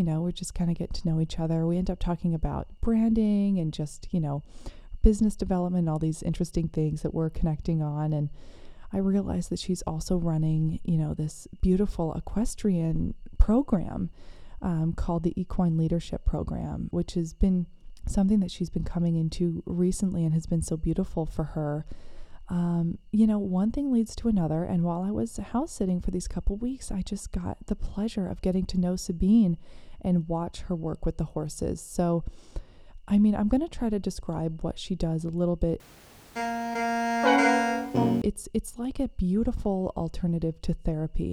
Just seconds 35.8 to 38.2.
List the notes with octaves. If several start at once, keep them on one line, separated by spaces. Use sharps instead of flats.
A#3
A#3
C#4 B4 F#5
A#3
B1 F#2 A#3